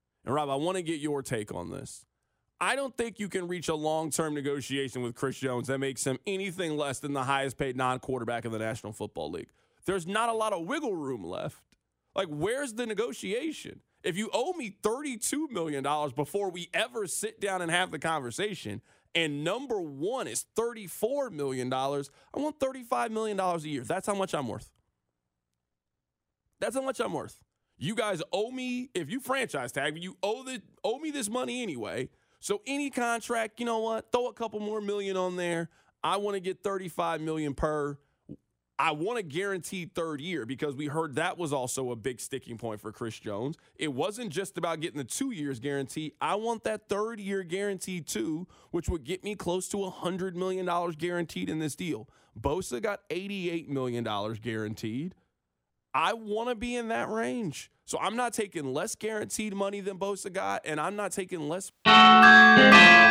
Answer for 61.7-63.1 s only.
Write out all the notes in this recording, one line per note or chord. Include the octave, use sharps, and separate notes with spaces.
A3 F#4 A4
D6 G6 G#6
G#3 C4
A2 F4 A5 D6 B6 D#7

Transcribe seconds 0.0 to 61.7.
And Rob, I want to get your take on this. I don't think you can reach a long term negotiation with Chris Jones that makes him anything less than the highest paid non quarterback in the National Football League. There's not a lot of wiggle room left. Like, where's the negotiation? If you owe me $32 million before we ever sit down and have the conversation, and number one is $34 million, I want $35 million a year. That's how much I'm worth. That's how much I'm worth. You guys owe me, if you franchise tag you owe, the, owe me this money anyway. So any contract, you know what? Throw a couple more million on there. I want to get 35 million per. I want a guaranteed third year because we heard that was also a big sticking point for Chris Jones. It wasn't just about getting the two years guarantee. I want that third year guarantee too, which would get me close to $100 million guaranteed in this deal. Bosa got $88 million guaranteed. I want to be in that range. So I'm not taking less guaranteed money than Bosa got, and I'm not taking less